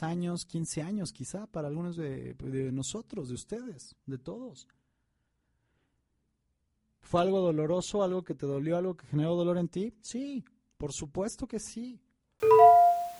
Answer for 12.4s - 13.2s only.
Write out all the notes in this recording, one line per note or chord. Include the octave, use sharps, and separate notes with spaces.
A4
B5
F5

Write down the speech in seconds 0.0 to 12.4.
años, quince años, quizá para algunos de, nosotros, de ustedes, de todos. ¿Fue algo doloroso, algo que te dolió, algo que generó dolor en ti? Sí, por supuesto que sí.